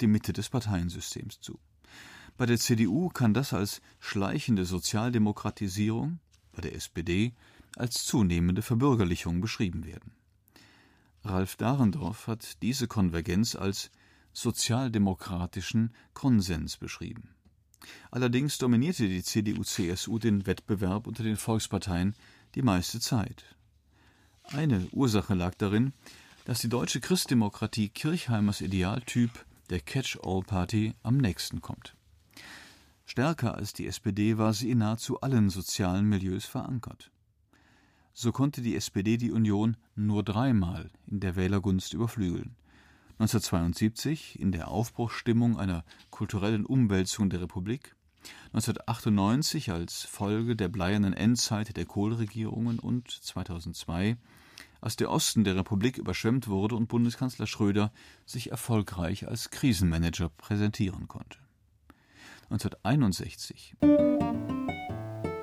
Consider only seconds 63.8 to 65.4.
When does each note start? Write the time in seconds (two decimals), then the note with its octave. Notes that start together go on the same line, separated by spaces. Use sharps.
63.82 D4
63.99 B3
64.20 A#3
64.34 A2
64.49 C4
64.68 F#5
64.89 A2
65.24 A4